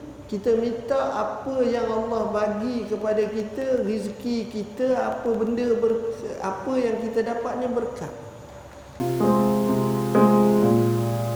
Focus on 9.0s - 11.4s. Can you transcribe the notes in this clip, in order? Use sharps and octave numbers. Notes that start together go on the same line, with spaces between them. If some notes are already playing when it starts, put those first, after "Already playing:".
Already playing: C3 F4
G#3 C4
C3
G#3 C4
A#2